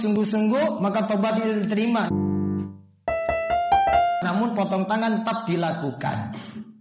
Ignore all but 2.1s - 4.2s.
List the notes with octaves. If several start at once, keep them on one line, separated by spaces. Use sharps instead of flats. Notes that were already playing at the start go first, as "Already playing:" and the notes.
Already playing: G2 D3 F3
E5
E5
F5
G5
E5
F5